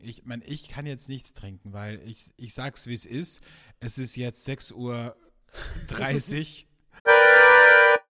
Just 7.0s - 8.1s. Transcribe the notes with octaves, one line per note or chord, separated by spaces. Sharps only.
A#4 B4 D5 G5 G6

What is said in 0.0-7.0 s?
Ich meine, ich kann jetzt nichts trinken, weil ich, ich sag's wie es ist. Es ist jetzt 6 Uhr 30